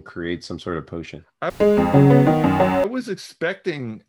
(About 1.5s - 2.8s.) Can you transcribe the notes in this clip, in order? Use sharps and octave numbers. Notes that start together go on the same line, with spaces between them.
G#3
F2
C#3 F#3
B3
D#3
F#2
F#3